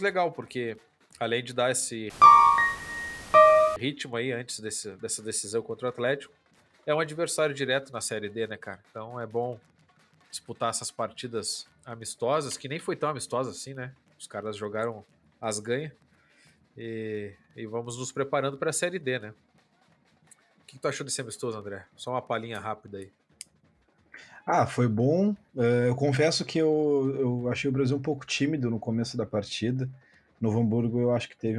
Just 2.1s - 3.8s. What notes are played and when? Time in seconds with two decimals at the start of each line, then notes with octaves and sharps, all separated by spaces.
2.22 A#5 C#6 D6
2.58 A#6
3.34 D#5 D6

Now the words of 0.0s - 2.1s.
legal, porque além de dar esse